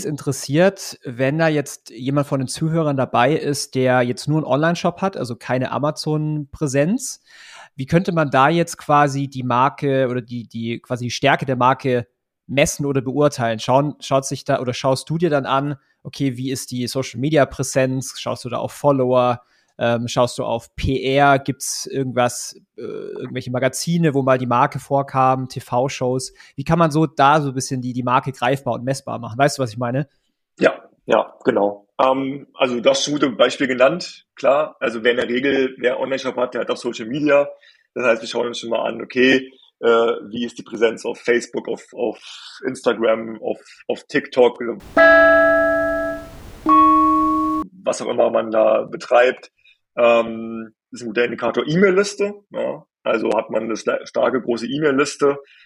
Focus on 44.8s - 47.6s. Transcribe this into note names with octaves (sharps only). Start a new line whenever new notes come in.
D4 E5 E6 G#6 B6
D#4 C#6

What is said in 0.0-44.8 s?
jetzt interessiert, wenn da jetzt jemand von den Zuhörern dabei ist, der jetzt nur einen Online-Shop hat, also keine Amazon-Präsenz, wie könnte man da jetzt quasi die Marke oder die, die quasi die Stärke der Marke messen oder beurteilen? Schauen, schaut sich da oder schaust du dir dann an, okay, wie ist die Social Media Präsenz? Schaust du da auf Follower? Ähm, schaust du auf PR? Gibt es irgendwas, äh, irgendwelche Magazine, wo mal die Marke vorkam, TV-Shows? Wie kann man so da so ein bisschen die, die Marke greifbar und messbar machen? Weißt du, was ich meine? Ja, ja, genau. Ähm, also schon gute Beispiel genannt, klar. Also wer in der Regel, wer Online-Shop hat, der hat auch Social Media. Das heißt, wir schauen uns schon mal an, okay, äh, wie ist die Präsenz auf Facebook, auf, auf Instagram, auf, auf TikTok,